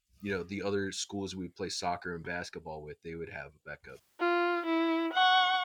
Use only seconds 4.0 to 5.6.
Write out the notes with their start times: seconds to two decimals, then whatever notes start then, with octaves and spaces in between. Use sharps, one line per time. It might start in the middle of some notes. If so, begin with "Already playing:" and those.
4.20 F4
4.66 E4
5.13 F#5 C#6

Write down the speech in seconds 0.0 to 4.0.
you know the other schools we play soccer and basketball with they would have Abeka,